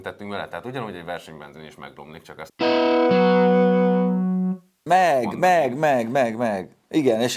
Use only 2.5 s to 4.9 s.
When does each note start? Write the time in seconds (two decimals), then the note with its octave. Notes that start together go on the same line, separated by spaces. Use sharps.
2.61 B3 E4 D#5
3.11 F#3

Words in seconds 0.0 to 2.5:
tettünk vele, tehát ugyanúgy egy versenybenzin is megromlik, csak azt